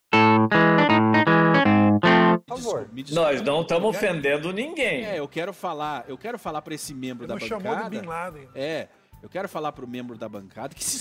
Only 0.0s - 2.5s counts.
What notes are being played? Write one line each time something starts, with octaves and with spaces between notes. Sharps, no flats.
A2 A4
E3 G#3
D4
A2 D#4
D#4
E3 G#3
C#4
G#2 C4
F3 A3 C4